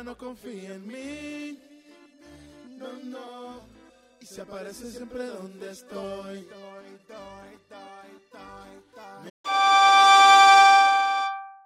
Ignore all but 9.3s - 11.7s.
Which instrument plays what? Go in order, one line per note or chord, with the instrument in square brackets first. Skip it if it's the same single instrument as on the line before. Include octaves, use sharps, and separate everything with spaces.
[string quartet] G5 D6